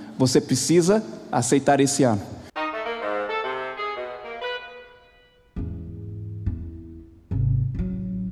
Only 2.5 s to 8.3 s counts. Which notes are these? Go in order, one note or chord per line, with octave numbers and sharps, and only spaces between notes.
D#4
A3
A#3
G#2
A4
C3
G#4
B2
A#3
B4
E2 G#2
E2 E4
G#1 C3
A1 F#3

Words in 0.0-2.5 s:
você precisa aceitar esse ano.